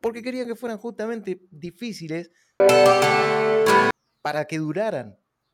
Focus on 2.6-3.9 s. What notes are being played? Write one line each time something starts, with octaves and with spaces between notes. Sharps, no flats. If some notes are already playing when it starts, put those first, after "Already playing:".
Already playing: D3 G3 B3
A4
G4
D3 A3 A4
A2 G3 B3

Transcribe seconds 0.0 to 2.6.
Porque querían que fueran justamente difíciles